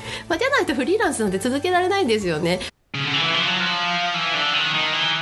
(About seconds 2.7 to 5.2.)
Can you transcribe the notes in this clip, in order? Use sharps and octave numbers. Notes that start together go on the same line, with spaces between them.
C#3
D3
E3
E3
F3
F#3
F3
E3
D3
D#3
D#3
E3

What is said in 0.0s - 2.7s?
まあ、じゃないとフリーランスなんて続けられないんですよね。